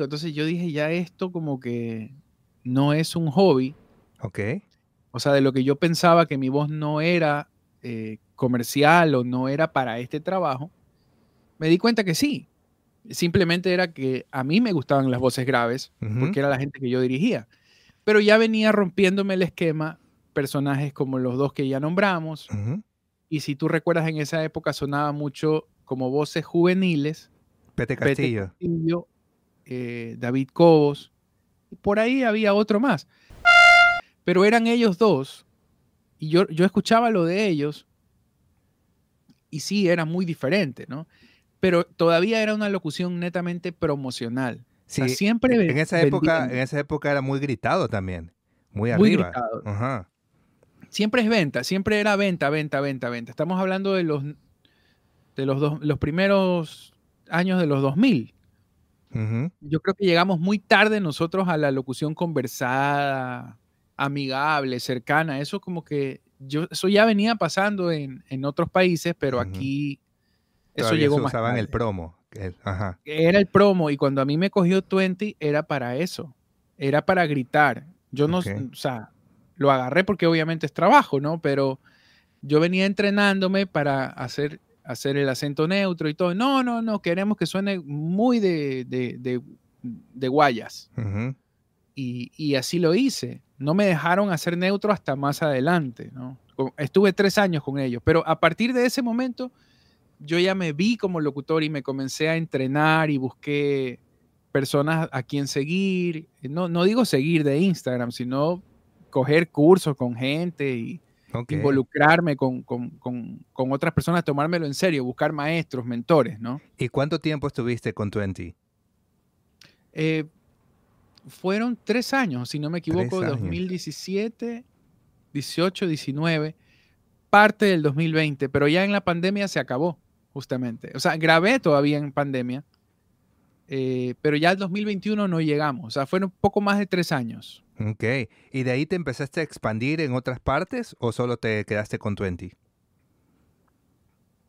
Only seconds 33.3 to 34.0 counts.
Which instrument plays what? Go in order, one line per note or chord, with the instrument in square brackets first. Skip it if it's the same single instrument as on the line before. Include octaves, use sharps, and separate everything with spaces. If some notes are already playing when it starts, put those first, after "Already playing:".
[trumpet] F5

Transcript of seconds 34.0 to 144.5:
Pero eran ellos dos, y yo, yo escuchaba lo de ellos, y sí, era muy diferente, ¿no? Pero todavía era una locución netamente promocional. Sí, siempre en esa época, en esa época era muy gritado también, muy arriba. Ajá. Siempre es venta, siempre era venta, venta, venta, venta. Estamos hablando de los de los, los primeros años de los 2000. Yo creo que llegamos muy tarde nosotros a la locución conversada, amigable, cercana. Eso como que yo, eso ya venía pasando en, otros países, pero aquí eso llegó más usaban el promo. Era el promo y cuando a mí me cogió 20 era para eso. Era para gritar. Yo no, o sea, lo agarré porque obviamente es trabajo, ¿no? Pero yo venía entrenándome para hacer, hacer el acento neutro y todo. No, no, no, queremos que suene muy de, de, guayas. y, y, así lo hice no me dejaron hacer neutro hasta más adelante, ¿no? Estuve tres años con ellos, pero a partir de ese momento yo ya me vi como locutor y me comencé a entrenar y busqué personas a quien seguir. No, no digo seguir de Instagram, sino coger cursos con gente y involucrarme con, otras personas, tomármelo en serio, buscar maestros, mentores, ¿no? ¿Y cuánto tiempo estuviste con Twenty? Eh, fueron tres años, si no me equivoco, 2017, 18, 19, parte del 2020, pero ya en la pandemia se acabó, justamente. O sea, grabé todavía en pandemia, eh, pero ya el 2021 no llegamos, o sea, fueron poco más de tres años. Ok, ¿y de ahí te empezaste a expandir en otras partes o solo te quedaste con 20?